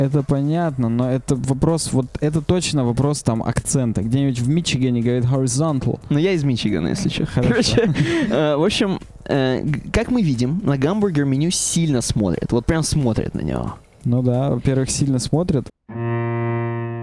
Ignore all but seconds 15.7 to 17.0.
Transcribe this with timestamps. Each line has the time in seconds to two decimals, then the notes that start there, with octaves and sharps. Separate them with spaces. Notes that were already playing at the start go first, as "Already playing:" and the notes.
15.93 A#2